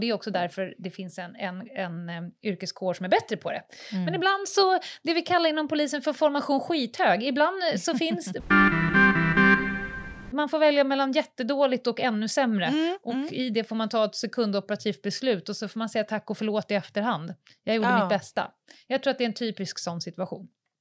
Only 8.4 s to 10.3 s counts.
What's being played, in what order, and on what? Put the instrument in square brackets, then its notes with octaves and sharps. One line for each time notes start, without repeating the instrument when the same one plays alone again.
[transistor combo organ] G3 D4 F4
E3
G3 C4 G4
E3
G3 C4 G4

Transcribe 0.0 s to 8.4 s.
det är också därför det finns en, en, en eh, yrkeskår som är bättre på det. Mm. Men ibland så, det vi kallar inom polisen för formation skithög, ibland eh, så finns,